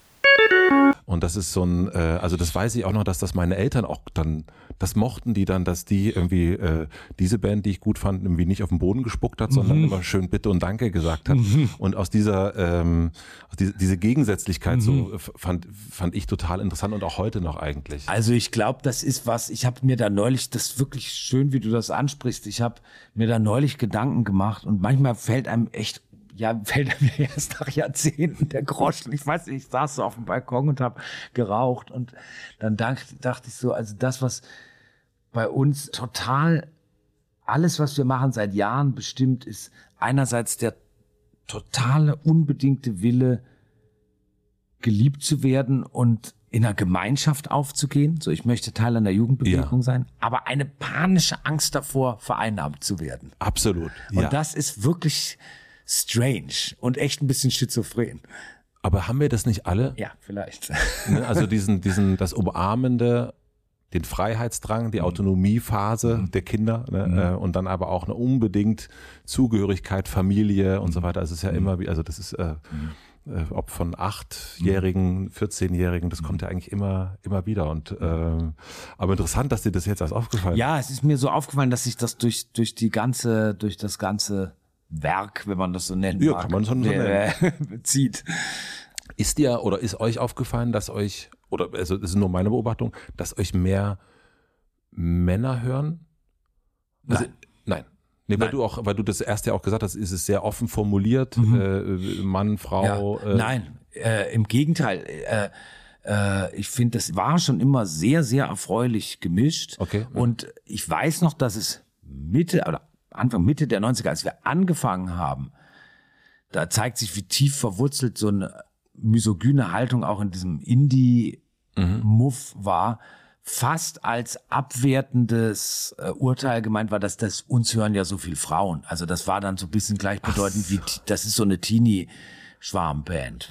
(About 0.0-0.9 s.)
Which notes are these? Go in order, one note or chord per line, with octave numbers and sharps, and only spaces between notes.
C#5
A4
F#4
C#4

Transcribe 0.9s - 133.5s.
Und das ist so ein, äh, also das weiß ich auch noch, dass das meine Eltern auch dann, das mochten die dann, dass die irgendwie äh, diese Band, die ich gut fand, irgendwie nicht auf den Boden gespuckt hat, mhm. sondern immer schön Bitte und Danke gesagt hat. Mhm. Und aus dieser, ähm, diese, diese Gegensätzlichkeit so mhm. fand, fand ich total interessant und auch heute noch eigentlich. Also ich glaube, das ist was, ich habe mir da neulich, das wirklich schön, wie du das ansprichst, ich habe mir da neulich Gedanken gemacht und manchmal fällt einem echt ja, fällt mir erst nach Jahrzehnten der Groschen. Ich weiß nicht, ich saß so auf dem Balkon und habe geraucht und dann dachte, dachte ich so, also das, was bei uns total alles, was wir machen seit Jahren bestimmt, ist einerseits der totale, unbedingte Wille, geliebt zu werden und in einer Gemeinschaft aufzugehen. So, ich möchte Teil einer Jugendbewegung ja. sein, aber eine panische Angst davor, vereinnahmt zu werden. Absolut. Und ja. das ist wirklich, strange und echt ein bisschen schizophren. Aber haben wir das nicht alle? Ja, vielleicht. Ne, also diesen, diesen, das Umarmende, den Freiheitsdrang, die mhm. Autonomiephase mhm. der Kinder ne, mhm. Äh, und dann aber auch eine unbedingt Zugehörigkeit, Familie und so weiter. Also es ist ja mhm. immer wie, also das ist äh, mhm. Äh, ob von achtjährigen, 14-jährigen, das kommt ja eigentlich immer immer wieder und äh, aber interessant, dass dir das jetzt erst aufgefallen. Ja, es ist mir so aufgefallen, dass sich das durch durch die ganze durch das ganze Werk, wenn man das so nennen ja, mag, kann man so nennen. zieht. Ist dir oder ist euch aufgefallen, dass euch oder also das ist nur meine Beobachtung, dass euch mehr Männer hören? Also. Nee, weil Nein. du auch, weil du das erste ja auch gesagt hast, ist es sehr offen formuliert, mhm. äh, Mann, Frau. Ja. Äh. Nein, äh, im Gegenteil. Äh, äh, ich finde, das war schon immer sehr, sehr erfreulich gemischt. Okay. Und ich weiß noch, dass es Mitte oder Anfang Mitte der 90er, als wir angefangen haben, da zeigt sich, wie tief verwurzelt so eine misogyne Haltung auch in diesem Indie-Muff mhm. war fast als abwertendes äh, Urteil gemeint war, dass das uns hören ja so viel Frauen. Also das war dann so ein bisschen gleichbedeutend so. wie das ist so eine Teenie Schwarmband.